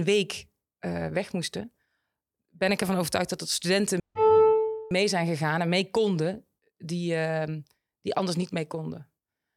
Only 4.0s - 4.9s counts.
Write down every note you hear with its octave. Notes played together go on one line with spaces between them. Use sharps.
A4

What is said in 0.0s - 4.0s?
week uh, weg moesten, ben ik ervan overtuigd dat er studenten